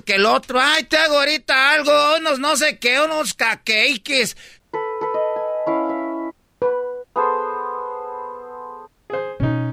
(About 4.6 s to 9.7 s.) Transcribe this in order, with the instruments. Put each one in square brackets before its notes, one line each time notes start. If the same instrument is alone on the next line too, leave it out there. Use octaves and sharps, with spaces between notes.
[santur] A4 B4
A4 B4
D#5
G#5
C#4 E4 F5
E5
[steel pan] B4
[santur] B3 G#4 A4 C5
[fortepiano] G#4 C5
[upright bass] B2 B3 [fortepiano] C#4 D#4